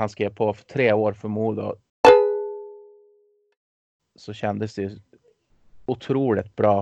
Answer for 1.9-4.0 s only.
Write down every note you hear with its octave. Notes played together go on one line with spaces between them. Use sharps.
G#4 B4 A5